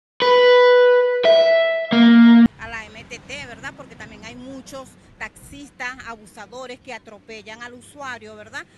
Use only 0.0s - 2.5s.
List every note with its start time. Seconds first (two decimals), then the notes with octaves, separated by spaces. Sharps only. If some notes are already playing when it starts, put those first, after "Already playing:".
0.22 B4
1.25 E5
1.92 A#3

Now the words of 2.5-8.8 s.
A la MTT, ¿verdad? Porque también hay muchos taxistas abusadores que atropellan al usuario, ¿verdad?